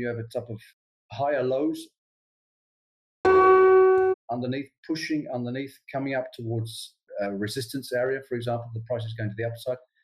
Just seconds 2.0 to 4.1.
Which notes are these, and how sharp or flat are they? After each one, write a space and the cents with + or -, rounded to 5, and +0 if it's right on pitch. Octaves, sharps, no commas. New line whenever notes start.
F#4 +30